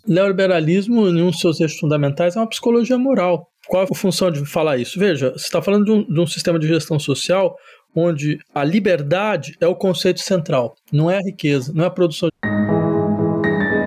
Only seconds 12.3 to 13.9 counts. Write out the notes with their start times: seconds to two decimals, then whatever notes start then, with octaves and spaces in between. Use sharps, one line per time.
12.43 G#2 A#6
12.69 E3 G#3
12.94 G#2
13.19 E3 G#3
13.44 G2 A#6
13.60 A6
13.69 G#3 B3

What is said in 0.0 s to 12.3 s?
Neoliberalismo, em um dos seus eixos fundamentais, é uma psicologia moral. Qual é a função de falar isso? Veja, você está falando de um, de um sistema de gestão social onde a liberdade é o conceito central, não é a riqueza, não é a produção